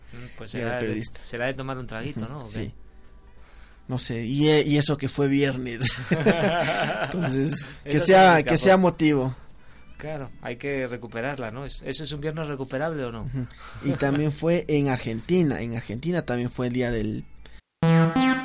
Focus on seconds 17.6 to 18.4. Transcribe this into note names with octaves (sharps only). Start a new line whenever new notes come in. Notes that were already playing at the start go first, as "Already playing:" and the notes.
E3
C4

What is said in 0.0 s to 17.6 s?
Mm, Pues será de, será de tomar un traguito, ¿no? Sí. No sé, y, e- y eso que fue viernes. Entonces, que Eso sea, que sea motivo. Claro, hay que recuperarla, ¿no? ¿Es- ¿Ese es un viernes recuperable o no? Y también fue en Argentina. En Argentina también fue el día del,